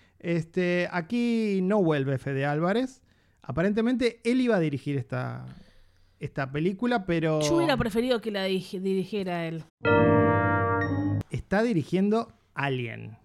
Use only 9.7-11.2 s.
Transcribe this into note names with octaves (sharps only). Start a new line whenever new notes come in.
A1 G2 A#2 E3 A#3 A#4 D5
G#1 C#4 A#6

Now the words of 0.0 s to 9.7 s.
este, aquí no vuelve Fede Álvarez. Aparentemente él iba a dirigir esta, esta película, pero Yo hubiera preferido que la dirigiera él.